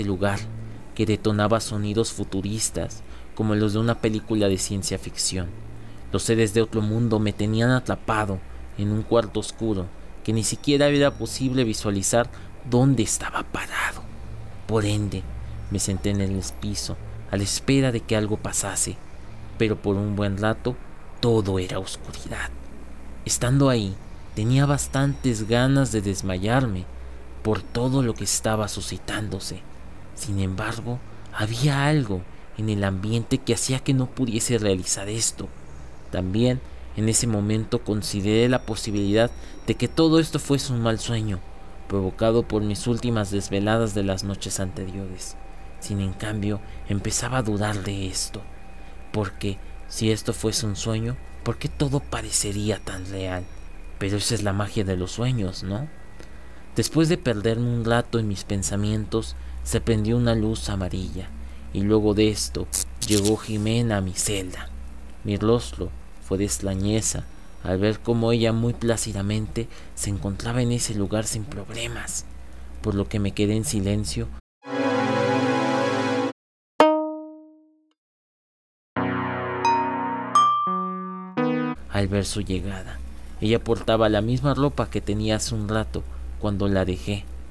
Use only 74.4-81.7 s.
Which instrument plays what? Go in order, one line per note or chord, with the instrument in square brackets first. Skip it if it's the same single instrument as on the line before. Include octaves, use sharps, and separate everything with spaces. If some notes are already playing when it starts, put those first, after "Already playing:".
[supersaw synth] A2 C3 C4 C#4 B4 G#5
[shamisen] D#4
[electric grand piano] F#2 B2
[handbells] A#5
D6
[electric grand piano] F#3
D#3 B3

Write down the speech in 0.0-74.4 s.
lugar que detonaba sonidos futuristas como los de una película de ciencia ficción. Los seres de otro mundo me tenían atrapado en un cuarto oscuro que ni siquiera era posible visualizar dónde estaba parado. Por ende, me senté en el piso a la espera de que algo pasase, pero por un buen rato todo era oscuridad. Estando ahí, tenía bastantes ganas de desmayarme por todo lo que estaba suscitándose. Sin embargo, había algo en el ambiente que hacía que no pudiese realizar esto. También en ese momento consideré la posibilidad de que todo esto fuese un mal sueño, provocado por mis últimas desveladas de las noches anteriores. Sin en cambio, empezaba a dudar de esto, porque si esto fuese un sueño, ¿por qué todo parecería tan real? Pero esa es la magia de los sueños, ¿no? Después de perderme un rato en mis pensamientos, se prendió una luz amarilla, y luego de esto llegó Jimena a mi celda. Mi rostro de extrañeza al ver cómo ella muy plácidamente se encontraba en ese lugar sin problemas, por lo que me quedé en silencio